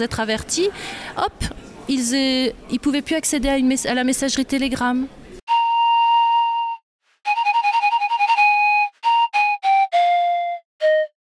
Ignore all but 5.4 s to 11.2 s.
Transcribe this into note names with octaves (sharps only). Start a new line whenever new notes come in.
A#5
G#5
A#5
G#5
A#5
G#5
A#5
G#5
A#5
G#5
A#5
G#5
A#5
G#5
A#5
G#5
G5
F5
D#5